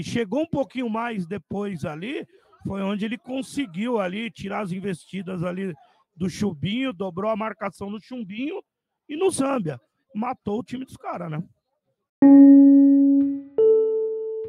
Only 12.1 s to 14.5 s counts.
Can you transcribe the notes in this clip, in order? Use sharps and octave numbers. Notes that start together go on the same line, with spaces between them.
C#4
A4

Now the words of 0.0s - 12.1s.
chegou um pouquinho mais depois ali, foi onde ele conseguiu ali tirar as investidas ali do Chubinho, dobrou a marcação do Chumbinho e no Zâmbia. Matou o time dos caras, né?